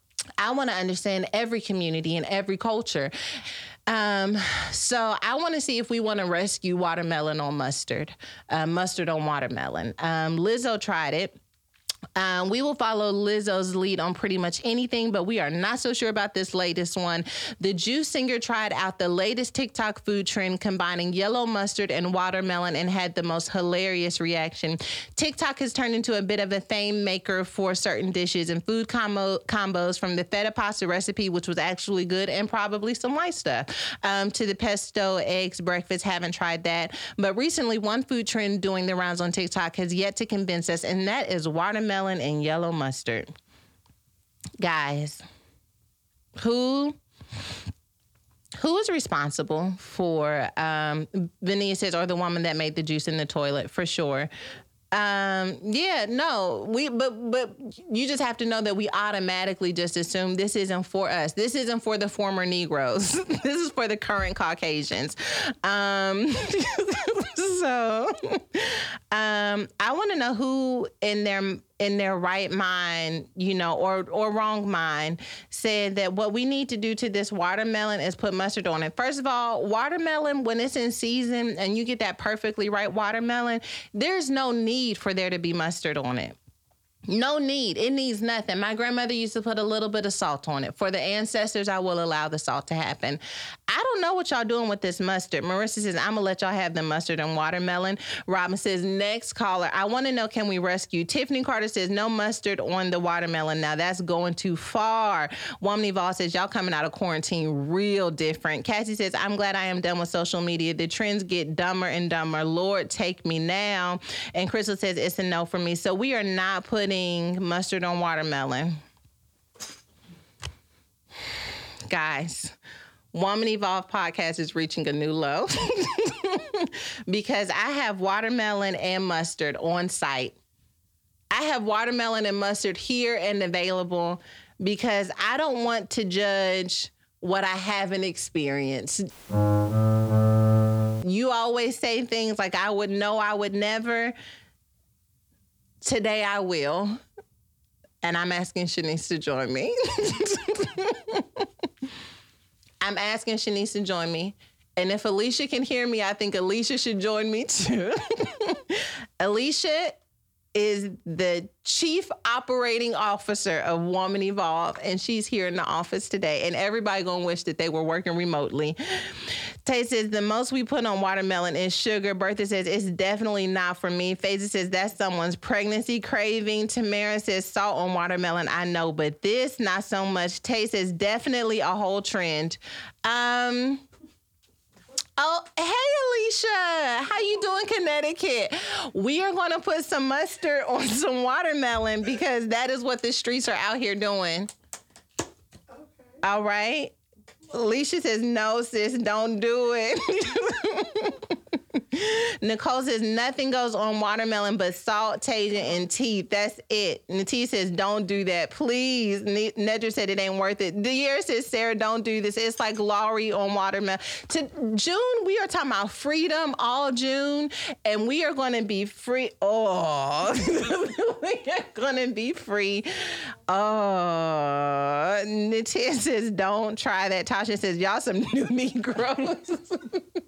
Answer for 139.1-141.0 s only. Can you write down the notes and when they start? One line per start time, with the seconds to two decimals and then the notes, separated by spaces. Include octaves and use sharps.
139.31 G#2
139.70 A2
140.10 A2